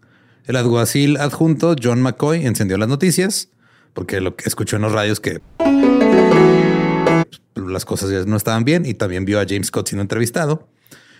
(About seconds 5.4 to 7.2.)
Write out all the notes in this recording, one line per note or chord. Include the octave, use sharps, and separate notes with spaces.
E4
C#4
B3
A3
F#3
A3
E3
F#3
E3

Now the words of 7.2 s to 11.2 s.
pues, las cosas ya no estaban bien y también vio a James Scott siendo entrevistado.